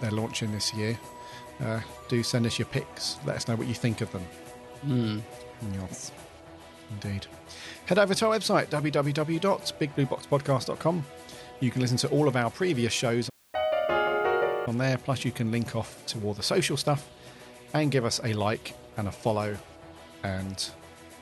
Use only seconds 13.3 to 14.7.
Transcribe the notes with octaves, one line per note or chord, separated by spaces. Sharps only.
D#5 F#5
D5 F5
F4 G#4
F4 G#4
F#4 A#4
A#4 D5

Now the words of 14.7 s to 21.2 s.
on there, plus, you can link off to all the social stuff and give us a like and a follow and